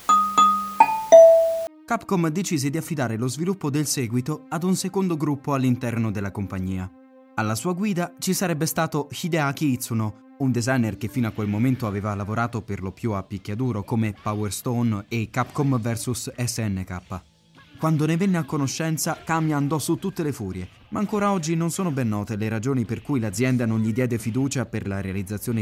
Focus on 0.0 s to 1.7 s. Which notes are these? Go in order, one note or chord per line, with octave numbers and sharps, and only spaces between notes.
D#6
D#6
A5
E5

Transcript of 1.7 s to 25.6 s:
Capcom decise di affidare lo sviluppo del seguito ad un secondo gruppo all'interno della compagnia. Alla sua guida ci sarebbe stato Hideaki Itsuno, un designer che fino a quel momento aveva lavorato per lo più a picchiaduro come Power Stone e Capcom vs SNK. Quando ne venne a conoscenza, Kamiya andò su tutte le furie, ma ancora oggi non sono ben note le ragioni per cui l'azienda non gli diede fiducia per la realizzazione